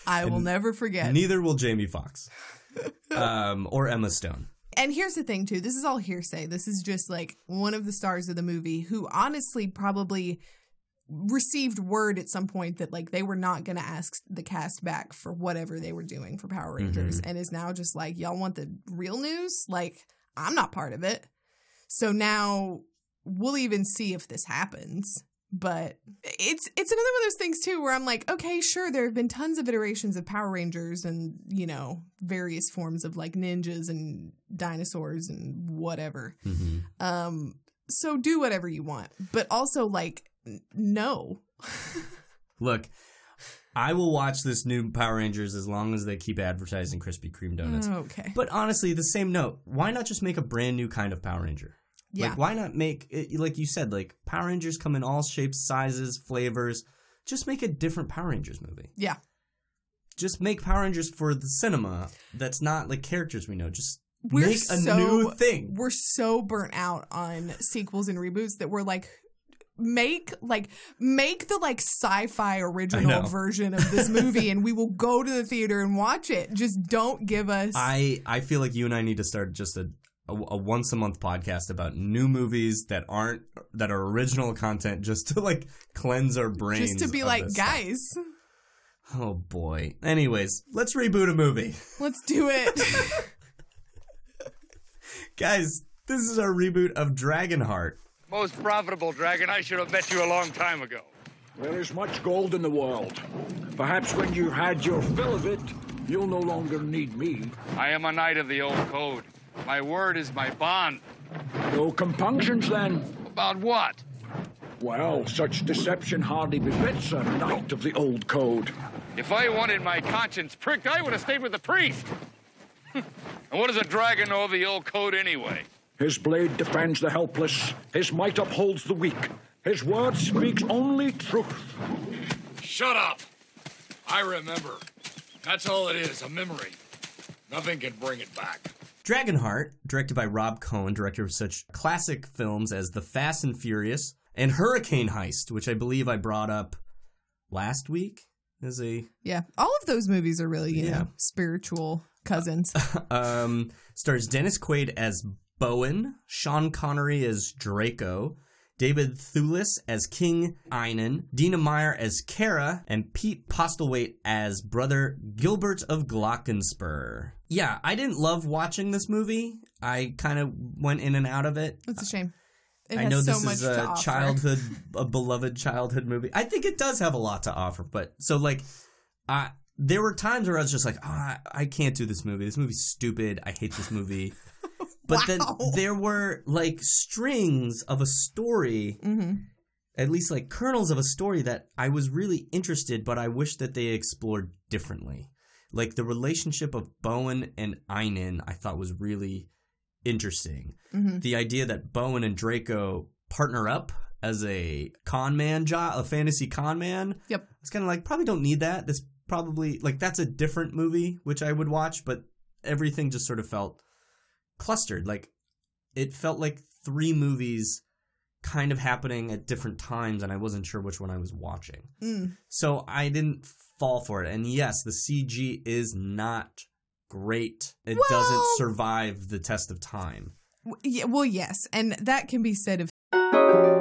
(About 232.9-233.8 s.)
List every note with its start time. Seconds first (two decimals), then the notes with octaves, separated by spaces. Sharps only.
233.12 F#4 F#5 A#5
233.32 C#4 E4 G#4 C#5 D#5
233.48 F3 G4
233.64 D5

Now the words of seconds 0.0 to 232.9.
I will never forget. Neither will Jamie Foxx um, or Emma Stone. And here's the thing, too. This is all hearsay. This is just like one of the stars of the movie who honestly probably received word at some point that like they were not going to ask the cast back for whatever they were doing for Power Rangers and is now just like, y'all want the real news? Like, I'm not part of it. So now we'll even see if this happens. But it's it's another one of those things too where I'm like, okay, sure, there have been tons of iterations of Power Rangers and, you know, various forms of like ninjas and dinosaurs and whatever. Um so do whatever you want. But also like n- no. Look, I will watch this new Power Rangers as long as they keep advertising Krispy Kreme donuts. Okay. But honestly, the same note. Why not just make a brand new kind of Power Ranger? Yeah. Like, why not make it, like you said, like Power Rangers come in all shapes, sizes, flavors. Just make a different Power Rangers movie. Yeah. Just make Power Rangers for the cinema. That's not like characters we know. Just We're make a so, new thing. We're so burnt out on sequels and reboots that we're like make like make the like sci-fi original version of this movie and we will go to the theater and watch it. Just don't give us I I feel like you and I need to start just a a, a once a month podcast about new movies that aren't that are original content, just to like cleanse our brains. just to be like, this stuff. guys, Oh boy. Anyways, let's reboot a movie. let's do it. Guys, this is our reboot of Dragonheart. Most profitable dragon. I should have met you a long time ago. There is much gold in the world. Perhaps when you've had your fill of it, you'll no longer need me. I am a knight of the old code. My word is my bond. No compunctions then. About what? Well, such deception hardly befits a knight of the old code. If I wanted my conscience pricked, I would have stayed with the priest. and what does a dragon know of the old code anyway? His blade defends the helpless, his might upholds the weak, his word speaks only truth. Shut up! I remember. That's all it is, a memory. Nothing can bring it back. Dragonheart, directed by Rob Cohen, director of such classic films as The Fast and Furious and Hurricane Heist, which I believe I brought up last week as a yeah. All of those movies are really, you Yeah. know, spiritual cousins. um, stars Dennis Quaid as Bowen, Sean Connery as Draco, David Thewlis as King Einon, Dina Meyer as Kara, and Pete Postlethwaite as Brother Gilbert of Glockenspur. Yeah, I didn't love watching this movie. I kind of went in and out of it. It's a shame. It I know so this much is a childhood, a beloved childhood movie. I think it does have a lot to offer, but so like, I there were times where I was just like, ah, I can't do this movie. This movie's stupid. I hate this movie. But then there were like strings of a story, mm-hmm. at least like kernels of a story that I was really interested, but I wish that they explored differently. Like the relationship of Bowen and Einon, I thought was really interesting. Mm-hmm. The idea that Bowen and Draco partner up as a con man job, a fantasy con man. Yep. It's kind of like probably don't need that. This probably like that's a different movie which I would watch, but everything just sort of felt clustered. Like it felt like three movies kind of happening at different times, and I wasn't sure which one I was watching. Hmm. So I didn't fall for it. And yes, the CG is not great. It doesn't survive the test of time. Yeah, well, yes, and that can be said of